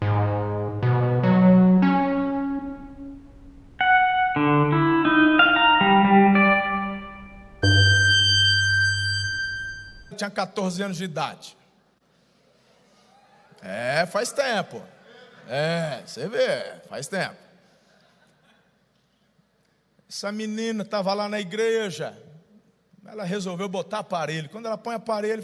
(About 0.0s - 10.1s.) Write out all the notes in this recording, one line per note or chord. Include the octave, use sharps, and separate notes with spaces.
G#2
B2
F#3
C#4
F#5
D3
E4
D#4
F5
A#5
G3
G3
D5
G2 G6